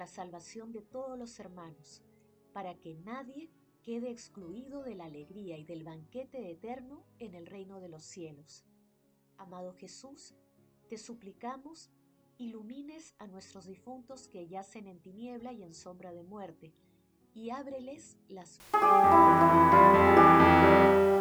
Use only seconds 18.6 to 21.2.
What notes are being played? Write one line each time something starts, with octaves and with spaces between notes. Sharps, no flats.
G#4
G3 G4
F2
E4
E3
E4
F2
G3 F4
F2
G#4
E3 G4
F2
G3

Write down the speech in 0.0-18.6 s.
la salvación de todos los hermanos, para que nadie quede excluido de la alegría y del banquete eterno en el reino de los cielos. Amado Jesús, te suplicamos, ilumines a nuestros difuntos que yacen en tiniebla y en sombra de muerte, y ábreles las